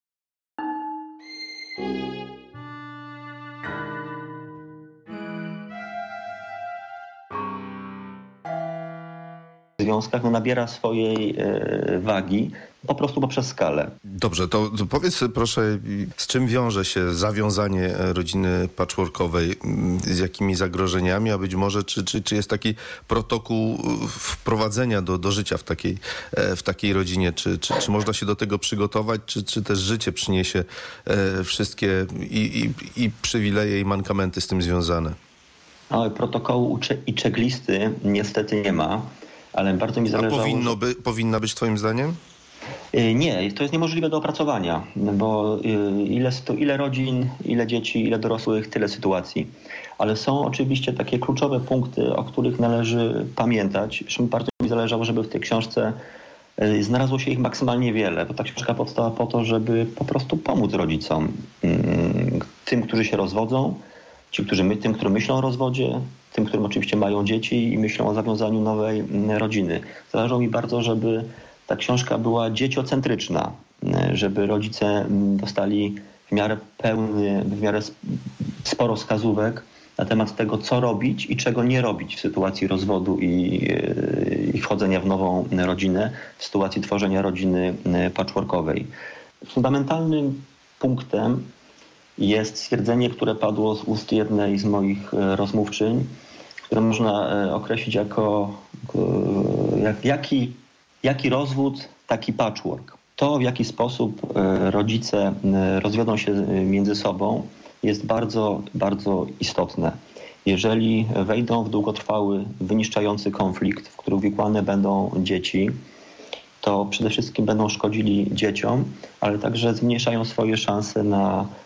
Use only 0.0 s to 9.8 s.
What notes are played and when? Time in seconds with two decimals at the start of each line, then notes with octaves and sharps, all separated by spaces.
0.59 D#4
1.24 C7
1.78 C2 F#4 G#4
2.54 B2 D4
3.63 D#3 G#3 E4 B5 F#6 A#6
5.07 E3 G#3 F#6 D7
5.71 E5 F5 G5
7.31 G2 C3 G3 G#4 A#5 C#6
8.45 E3 E5 F5 G5 B6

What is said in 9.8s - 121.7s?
związkach no, nabiera swojej e, wagi po prostu poprzez skalę. Dobrze, to, powiedz proszę, z czym wiąże się zawiązanie rodziny patchworkowej, z jakimi zagrożeniami, a być może czy, czy, czy jest taki protokół wprowadzenia do, do życia w takiej, e, w takiej rodzinie, czy, czy, czy można się do tego przygotować, czy, czy też życie przyniesie e, wszystkie i, i, i przywileje i mankamenty z tym związane? No, protokołu i checklisty niestety nie ma, ale bardzo mi zależało... A powinno by, powinna być twoim zdaniem? Y, nie, to jest niemożliwe do opracowania, bo y, ile, ile rodzin, ile dzieci, ile dorosłych, tyle sytuacji. Ale są oczywiście takie kluczowe punkty, o których należy pamiętać. Zresztą bardzo mi zależało, żeby w tej książce y, znalazło się ich maksymalnie wiele, bo ta książka powstała po to, żeby po prostu pomóc rodzicom, mm, tym, którzy się rozwodzą, Ci, którzy my, tym, którzy myślą o rozwodzie, tym, którym oczywiście mają dzieci i myślą o zawiązaniu nowej mm, rodziny. Zależało mi bardzo, żeby ta książka była dzieciocentryczna, mm, żeby rodzice mm, dostali w miarę pełny, w miarę sporo wskazówek na temat tego, co robić i czego nie robić w sytuacji rozwodu i, yy, i wchodzenia w nową rodzinę, w sytuacji tworzenia rodziny patchworkowej. Fundamentalnym punktem jest stwierdzenie, które padło z ust jednej z moich e, rozmówczyń, które można e, określić jako e, jak, jaki, jaki rozwód, taki patchwork. To, w jaki sposób rodzice rozwiodą się między sobą, jest bardzo, bardzo istotne. Jeżeli wejdą w długotrwały, wyniszczający konflikt, w który uwikłane będą dzieci, to przede wszystkim będą szkodzili dzieciom, ale także zmniejszają swoje szanse na